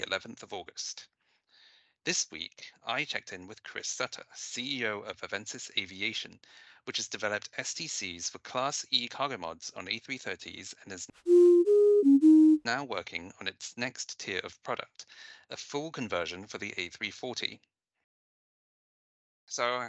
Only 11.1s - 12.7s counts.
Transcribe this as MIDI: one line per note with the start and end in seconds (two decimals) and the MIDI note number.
11.27 11.61 65
11.66 12.02 68
12.04 12.16 61
12.21 12.53 63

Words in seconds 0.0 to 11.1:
11th of August. This week, I checked in with Chris Sutter, CEO of Avensis Aviation, which has developed STCs for Class E cargo mods on A330s and is